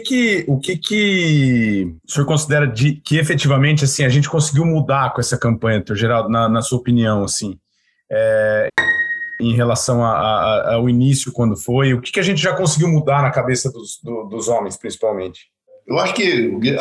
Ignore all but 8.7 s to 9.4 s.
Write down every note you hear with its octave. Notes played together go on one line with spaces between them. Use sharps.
A#6